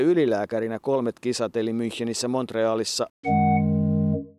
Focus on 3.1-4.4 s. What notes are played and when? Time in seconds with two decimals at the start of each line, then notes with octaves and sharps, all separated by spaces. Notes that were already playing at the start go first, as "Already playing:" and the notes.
3.25 F#2 D#3 G#3 F#5